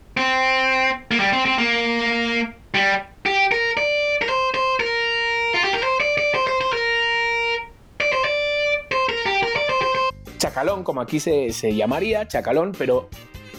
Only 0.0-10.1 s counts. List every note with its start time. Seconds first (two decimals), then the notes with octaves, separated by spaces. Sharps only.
0.17 C4
1.11 A#3
1.20 G3
1.33 C4
1.45 C4
1.58 A#3
2.74 G3
3.26 G4
3.52 A#4
3.77 D5
4.22 A#4
4.29 C5
4.54 C5
4.80 A#4
5.54 F4
5.64 G4
5.73 A#4
5.83 C5
6.00 D5
6.18 D5
6.35 C5
6.47 C5
6.61 C5
6.73 A#4
8.01 D5
8.13 C5
8.24 D5
8.92 C5
9.09 A#4
9.26 G4
9.43 A#4
9.56 D5
9.69 C5
9.82 C5
9.95 C5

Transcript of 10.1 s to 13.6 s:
chacalón, como aquí se, se llamaría, chacalón, pero